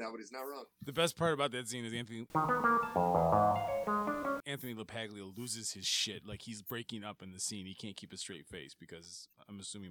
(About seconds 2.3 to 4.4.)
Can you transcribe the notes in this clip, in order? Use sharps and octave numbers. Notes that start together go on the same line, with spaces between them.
D#3
B3
A#3
A5
F2
E2
G#2
F5
C#5
G#3
D4
C#4